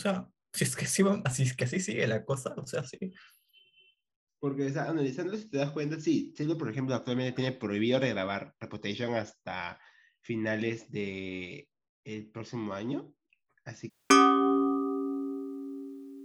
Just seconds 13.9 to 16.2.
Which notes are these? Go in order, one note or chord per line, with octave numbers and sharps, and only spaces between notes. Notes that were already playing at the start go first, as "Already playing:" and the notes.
C#4 G4 D6 D#6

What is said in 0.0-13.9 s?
sea, si es que así, así, es que así sigue la cosa, o sea, sí. Porque, o sea, analizando, si te das cuenta, sí, Taylor, por ejemplo, actualmente tiene prohibido regrabar Reputation hasta finales de el próximo año. Así